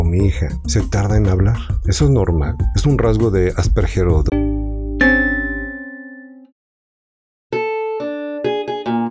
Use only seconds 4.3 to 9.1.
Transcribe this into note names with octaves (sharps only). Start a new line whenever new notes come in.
G#1 D4 G4
C4 C#4 A6
A4
D4
G#4
G#4
A#2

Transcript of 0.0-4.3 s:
mi hija se tarda en hablar? ¿Eso es normal? ¿Es un rasgo de Asperger o de